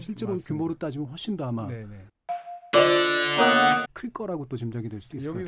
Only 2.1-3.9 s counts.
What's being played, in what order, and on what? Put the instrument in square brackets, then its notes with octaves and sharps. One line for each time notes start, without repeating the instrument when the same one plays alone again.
[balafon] F5
[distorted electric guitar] D3 [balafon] F4 C5 [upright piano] D5 D#5
[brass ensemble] A#3 D#5 F#5 [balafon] B3 A#4 A#5 [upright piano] C#5 D#6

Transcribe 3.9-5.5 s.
클 거라고 또 짐작이 될 수도 있을 것 같아요.